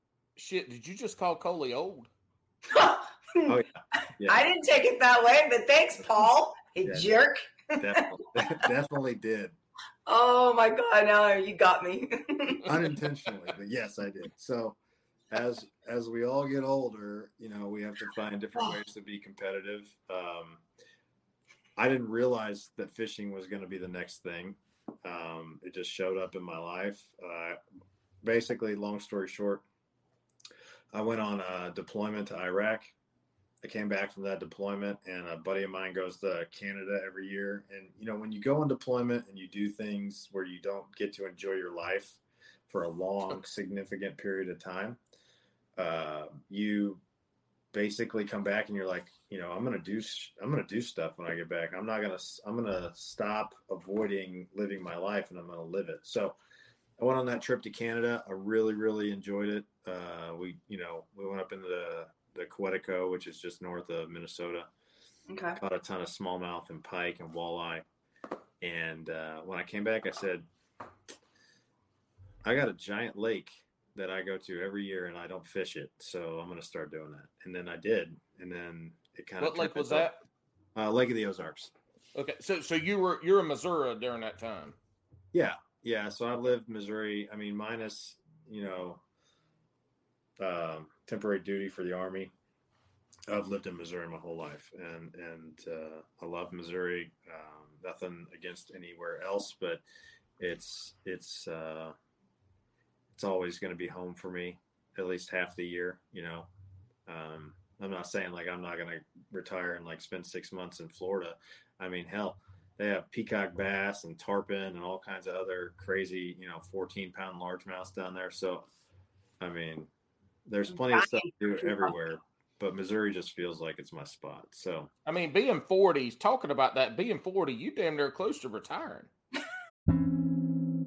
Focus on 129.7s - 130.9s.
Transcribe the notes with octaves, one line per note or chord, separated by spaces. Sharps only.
E3 C4 C#4